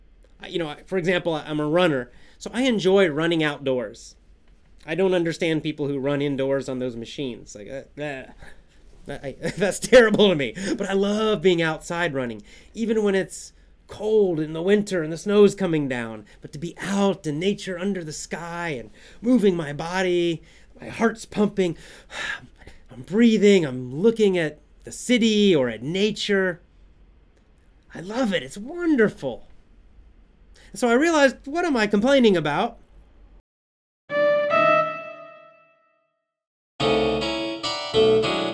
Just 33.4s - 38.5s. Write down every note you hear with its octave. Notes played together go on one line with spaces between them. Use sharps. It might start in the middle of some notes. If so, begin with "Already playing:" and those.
D5
D#5 E5
C2 C#3 A3 C#4 D#4 C5
C#4 E4 A#5
D5 E5 F#5 G5 A#5 B5
B1 A3 A4 E5
F#3 G#3 C#4 D4 E4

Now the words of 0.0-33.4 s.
You know, for example, I'm a runner, so I enjoy running outdoors. I don't understand people who run indoors on those machines. Like, uh, uh, that's terrible to me. But I love being outside running, even when it's cold in the winter and the snow's coming down. But to be out in nature under the sky and moving my body, my heart's pumping, I'm breathing, I'm looking at the city or at nature. I love it. It's wonderful. So I realized, what am I complaining about?